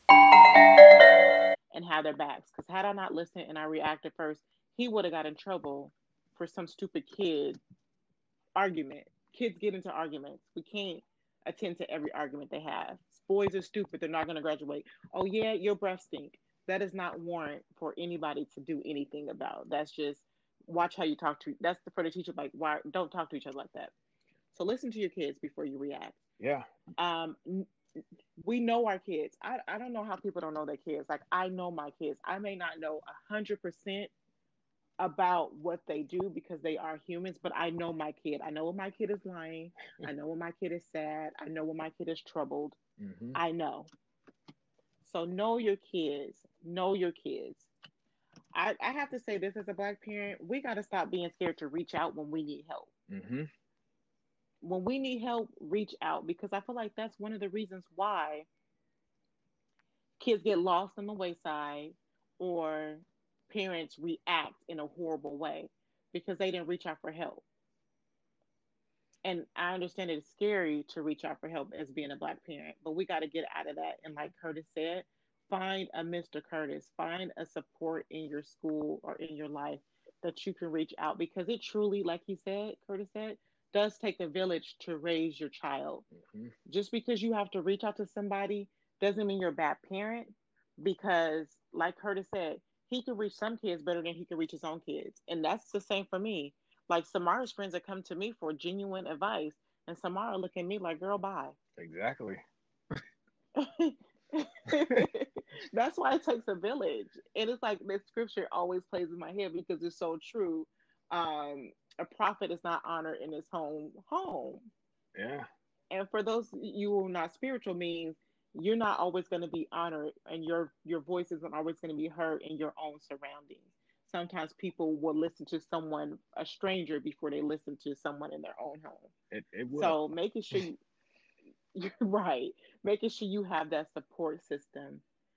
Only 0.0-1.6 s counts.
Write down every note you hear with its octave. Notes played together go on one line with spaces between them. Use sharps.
D4 G5 B5
F#5 A#5
F#5
D4 E5 G5
D5 F#5
F#5
B4 C#5 E5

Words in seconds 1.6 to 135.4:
and have their backs. Because had I not listened and I reacted first, he would have got in trouble for some stupid kid argument. Kids get into arguments. We can't attend to every argument they have. Boys are stupid. They're not going to graduate. Oh, yeah, your breath stink. That is not warrant for anybody to do anything about. That's just watch how you talk to. That's the, for the teacher. Like, why don't talk to each other like that? So listen to your kids before you react. Yeah. Um, we know our kids. I, I don't know how people don't know their kids. Like I know my kids. I may not know a hundred percent about what they do because they are humans, but I know my kid. I know when my kid is lying. I know when my kid is sad. I know when my kid is troubled. Mm-hmm. I know. So know your kids. Know your kids. I, I have to say this as a black parent, we got to stop being scared to reach out when we need help. Mm-hmm when we need help, reach out because I feel like that's one of the reasons why kids get lost on the wayside or parents react in a horrible way because they didn't reach out for help. And I understand it's scary to reach out for help as being a black parent, but we got to get out of that. And like Curtis said, find a Mr. Curtis, find a support in your school or in your life that you can reach out because it truly, like he said, Curtis said, does take a village to raise your child. Mm-hmm. Just because you have to reach out to somebody doesn't mean you're a bad parent. Because, like Curtis said, he could reach some kids better than he could reach his own kids. And that's the same for me. Like Samara's friends that come to me for genuine advice, and Samara look at me like, girl, bye. Exactly. that's why it takes a village. And it's like this scripture always plays in my head because it's so true. Um, a prophet is not honored in his home home. Yeah. And for those you who are not spiritual means you're not always going to be honored and your your voice isn't always going to be heard in your own surroundings. Sometimes people will listen to someone a stranger before they listen to someone in their own home. It, it will. So making sure you, you're right, making sure you have that support system.